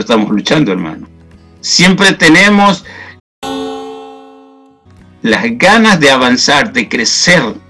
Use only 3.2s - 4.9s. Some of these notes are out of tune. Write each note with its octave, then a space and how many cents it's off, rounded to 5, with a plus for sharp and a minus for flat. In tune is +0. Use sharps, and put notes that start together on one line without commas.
C4 +45 F#4 +0 A4 +0